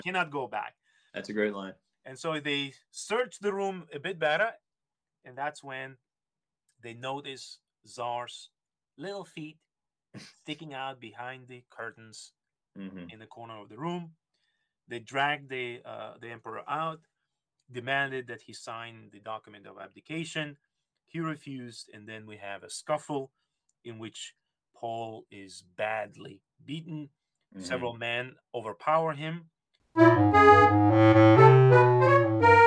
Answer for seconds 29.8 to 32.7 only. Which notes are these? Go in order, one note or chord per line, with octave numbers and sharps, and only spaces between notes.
A#2 E4
G#2
F#2 G#4
G2
G2
G#2
A2
A2
C3 A4
B2 B4
C5
A#2 C#5
A2
G2 A#4